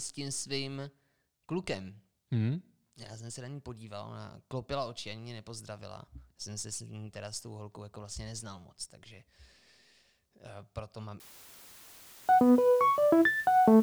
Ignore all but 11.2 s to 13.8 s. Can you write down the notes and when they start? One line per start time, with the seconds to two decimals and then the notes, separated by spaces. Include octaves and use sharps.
12.29 F#5
12.41 B3
12.58 B4
12.81 C#6
12.98 D5
13.12 E4
13.25 A6
13.47 F#5
13.68 A3